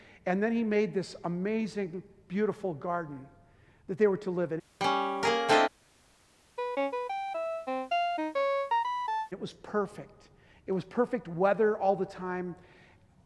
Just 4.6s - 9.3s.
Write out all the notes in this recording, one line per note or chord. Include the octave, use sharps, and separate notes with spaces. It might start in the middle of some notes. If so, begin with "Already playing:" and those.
G3 C#4
A#3 G#4 A#4
A3 C4 D4 E4 F4 D#5
B4
C#4
B4
G5
E5
C4
F5
D#4
C#5
A#5
B5
A5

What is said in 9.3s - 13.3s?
It was perfect. It was perfect weather all the time.